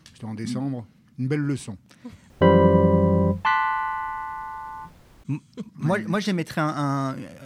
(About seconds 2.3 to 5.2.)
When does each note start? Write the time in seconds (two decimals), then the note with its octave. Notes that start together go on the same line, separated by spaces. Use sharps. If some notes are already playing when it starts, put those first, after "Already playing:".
2.41 F#2 E3 F3 G3 C5 B5
3.45 A5 C6 D6 F#6 B6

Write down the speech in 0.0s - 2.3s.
C'était en décembre. Une belle leçon.